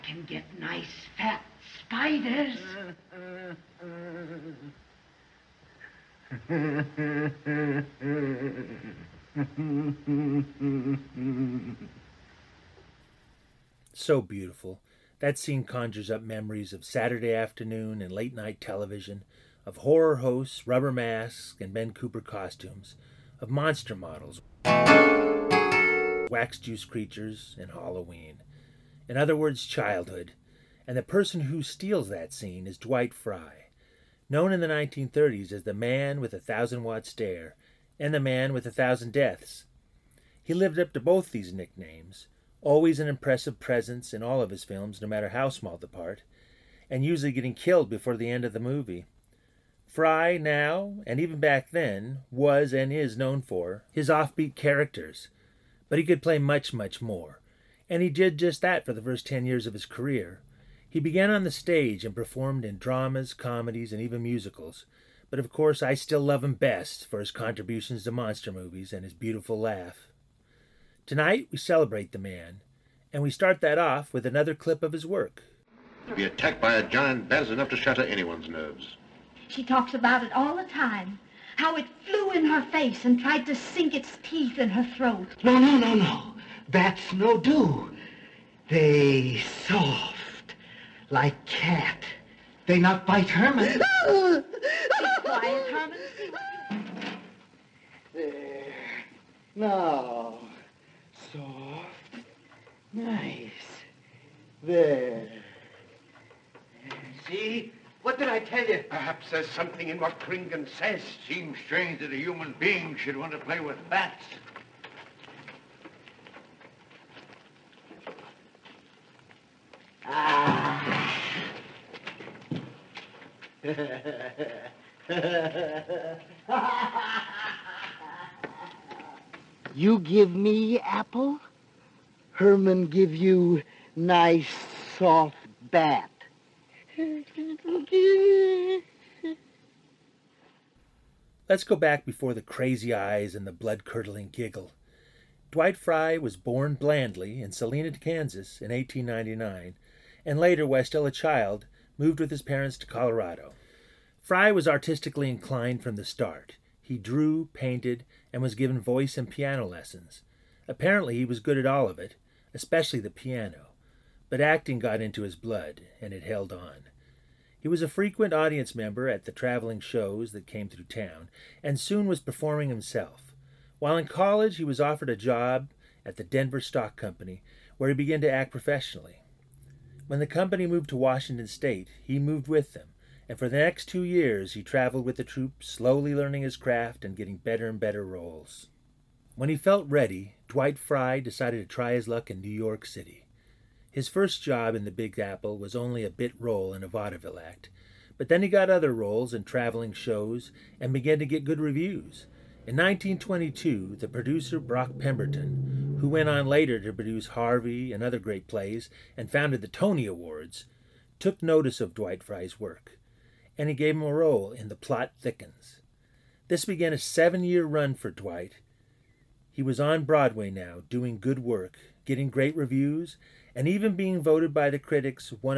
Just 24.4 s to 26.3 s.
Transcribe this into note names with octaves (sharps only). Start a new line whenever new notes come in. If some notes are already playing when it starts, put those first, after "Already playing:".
B2 E3 A3
G#3 A#3 C#4 D4 G#4 A4
F#3 G#4
A4 A#4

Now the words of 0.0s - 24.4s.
can get nice fat spiders. So beautiful. That scene conjures up memories of Saturday afternoon and late night television, of horror hosts, rubber masks, and Ben Cooper costumes, of monster models,